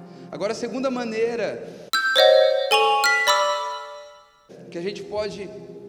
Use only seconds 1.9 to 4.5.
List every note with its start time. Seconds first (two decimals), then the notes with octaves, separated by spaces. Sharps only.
1.93 E6 G6
2.16 C5 C#5 D#5 F#5
2.71 A4 G#5 C#6 F7
3.04 F6 B6
3.27 D5 B5 D6 E6